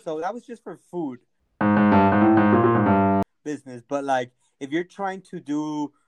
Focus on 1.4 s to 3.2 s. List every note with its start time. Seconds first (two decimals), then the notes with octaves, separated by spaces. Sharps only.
1.61 G#2
1.77 G#2
1.92 G2
2.12 G#2
2.21 A2
2.37 G#2
2.52 A#2
2.64 A#2
2.75 G#2
2.86 G2